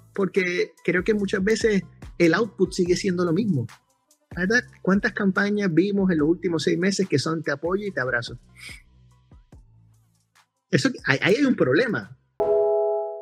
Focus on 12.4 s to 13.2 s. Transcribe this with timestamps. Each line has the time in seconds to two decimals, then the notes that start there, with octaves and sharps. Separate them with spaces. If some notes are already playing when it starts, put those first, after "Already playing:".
Already playing: G#4 B4 E5 G#5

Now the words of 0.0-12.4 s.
Porque creo que muchas veces el output sigue siendo lo mismo. ¿Verdad? ¿Cuántas campañas vimos en los últimos seis meses que son te apoyo y te abrazo? Eso, ahí hay un problema.